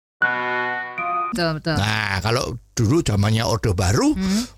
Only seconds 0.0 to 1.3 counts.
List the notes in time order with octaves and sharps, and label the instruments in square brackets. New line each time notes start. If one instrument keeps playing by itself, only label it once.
[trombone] B2 [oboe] F#4 [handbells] F#6
[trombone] F4 [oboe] D#6 [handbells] D7